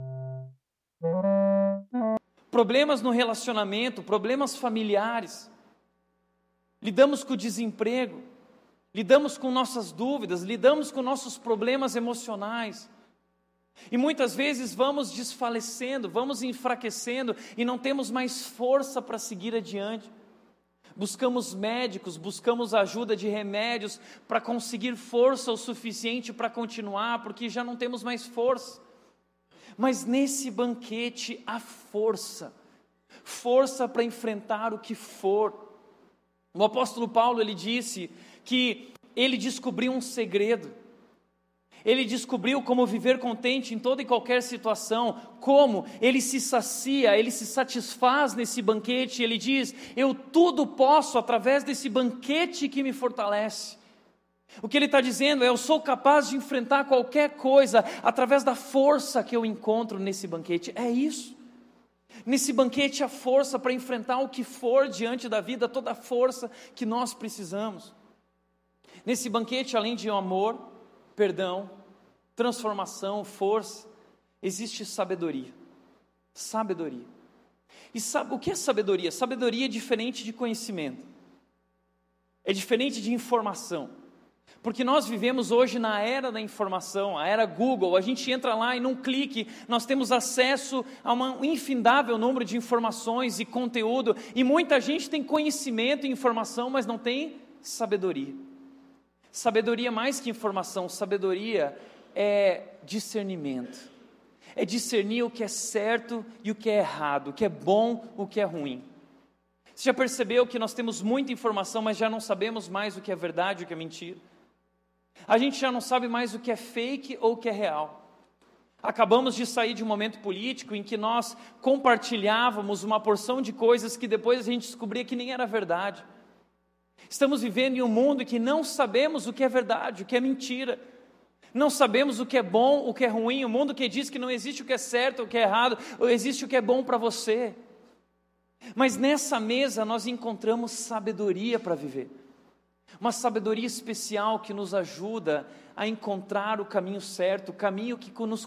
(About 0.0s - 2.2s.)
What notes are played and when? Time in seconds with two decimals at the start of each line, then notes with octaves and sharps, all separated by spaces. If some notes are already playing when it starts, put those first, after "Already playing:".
Already playing: C3
1.03 E3
1.13 F#3
1.22 G3
1.94 B3
2.00 A3